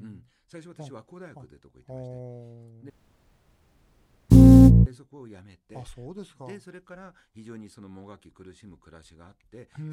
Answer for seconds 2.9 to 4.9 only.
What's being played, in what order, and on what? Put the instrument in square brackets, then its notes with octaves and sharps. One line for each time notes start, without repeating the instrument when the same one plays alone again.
[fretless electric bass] A#1 [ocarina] C4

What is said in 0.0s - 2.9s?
ん最初私和光大学でとこ行ってまして。